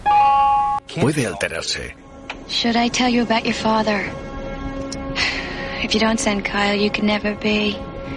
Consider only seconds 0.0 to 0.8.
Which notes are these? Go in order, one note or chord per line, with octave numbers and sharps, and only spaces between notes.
G#5 C#6 D6 B6